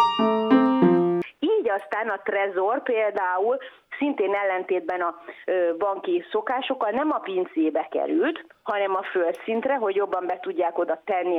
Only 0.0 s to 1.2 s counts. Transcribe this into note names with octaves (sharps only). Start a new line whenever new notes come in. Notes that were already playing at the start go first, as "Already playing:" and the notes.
Already playing: A#5 D6
A3
C4
F3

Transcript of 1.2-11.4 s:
így aztán a trezor például szintén ellentétben a banki szokásokkal nem a pincébe került, hanem a földszintre, hogy jobban be tudják oda tenni